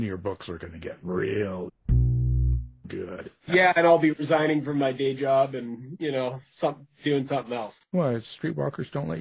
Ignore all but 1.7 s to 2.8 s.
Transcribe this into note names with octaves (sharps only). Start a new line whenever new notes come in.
B1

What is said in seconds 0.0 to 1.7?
your books are going to get real